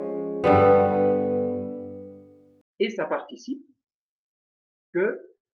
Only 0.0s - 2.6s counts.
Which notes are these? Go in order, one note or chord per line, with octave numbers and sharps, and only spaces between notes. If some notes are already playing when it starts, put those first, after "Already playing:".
Already playing: F3 G#3 C#4
G2 D3 G3 B3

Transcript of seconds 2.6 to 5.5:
et ça participe que